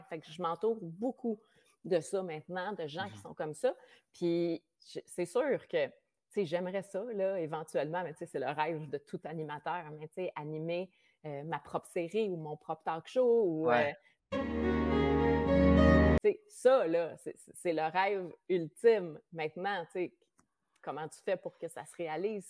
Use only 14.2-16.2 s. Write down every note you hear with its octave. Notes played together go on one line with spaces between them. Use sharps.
D#2 D#3 A#3 C#4 C#5
F#4
G#4
A#4
D#2 C#3 F#3 C#4 C#5
D#5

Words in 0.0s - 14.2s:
Fait que je m'entoure beaucoup de ça maintenant, de gens qui mhm. sont comme ça. Puis c'est sûr que j'aimerais ça, là, éventuellement, mais c'est le rêve de tout animateur, mais animer euh, ma propre série ou mon propre talk show, ou, euh,